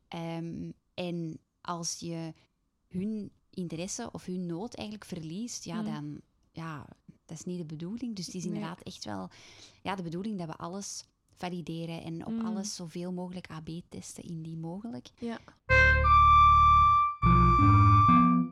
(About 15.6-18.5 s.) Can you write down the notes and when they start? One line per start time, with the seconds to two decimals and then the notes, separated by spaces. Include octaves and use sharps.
15.70 D1 C5
16.05 D6
17.23 B1 F3 D6
17.59 F1 G#2 D4
18.08 F3 B3